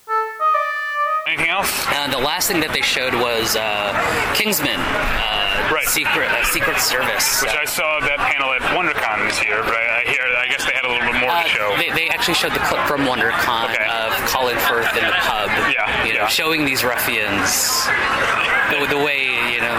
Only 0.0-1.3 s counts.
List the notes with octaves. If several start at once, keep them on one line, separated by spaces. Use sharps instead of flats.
A4
D#5
D5
D#5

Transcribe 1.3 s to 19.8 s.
Anything else? Uh, the last thing that they showed was uh, Kingsman, uh, Right. Secret uh, Secret Service. Which I saw that panel at WonderCon this year, but I, I hear I guess they had a little Uh, show. They, they actually showed the clip from WonderCon Okay. of Colin Firth in the pub. Yeah, you know, yeah. showing these ruffians the, the way you know.